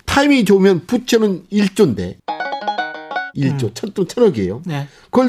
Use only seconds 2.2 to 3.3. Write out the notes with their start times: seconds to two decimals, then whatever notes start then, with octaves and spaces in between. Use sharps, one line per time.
2.28 D#3 G#5
2.40 F#5
2.45 C#4
2.52 G#5
2.61 G#3
2.67 G#5
2.78 D#3 F#5
2.94 D#3
3.11 C#4 F#5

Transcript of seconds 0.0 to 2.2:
타이밍이 좋으면 부채는 1조인데